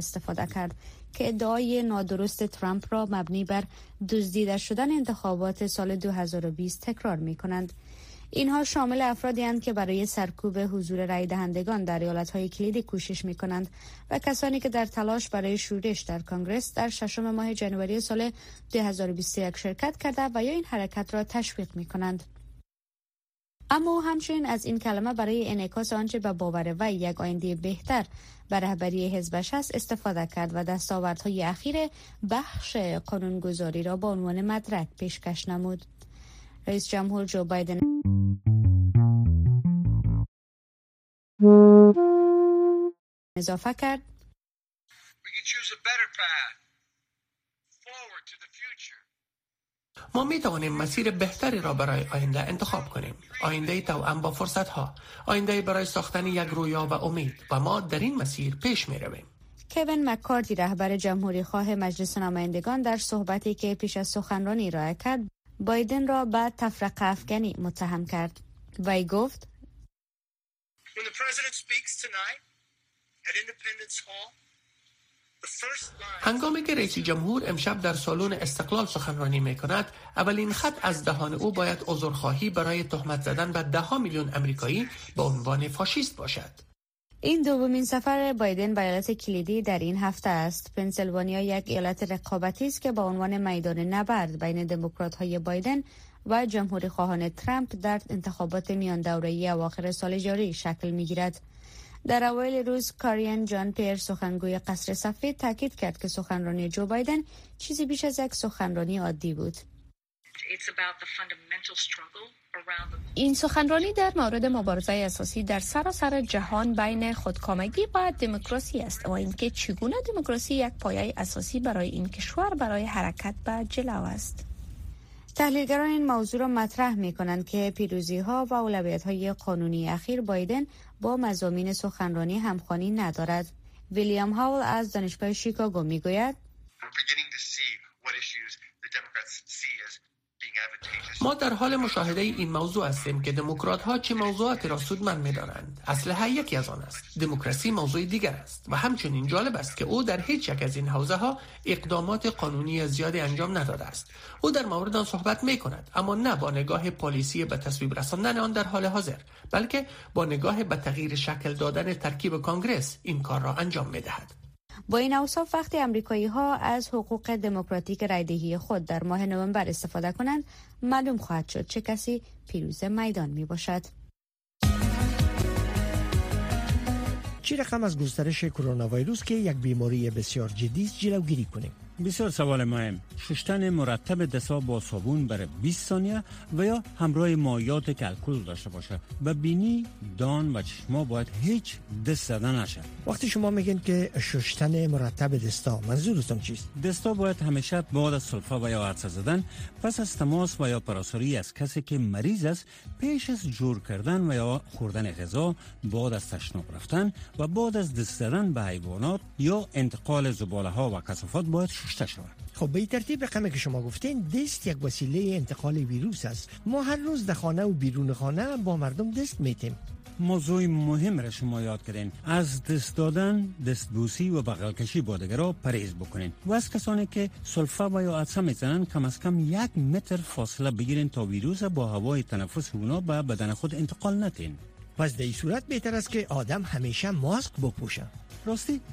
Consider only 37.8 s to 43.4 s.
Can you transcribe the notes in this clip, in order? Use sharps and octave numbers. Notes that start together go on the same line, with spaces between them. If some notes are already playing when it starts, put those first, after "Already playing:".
D4
G2
A2
F#2
A#2
E2
B2
F3
A1
A1
G#3
F4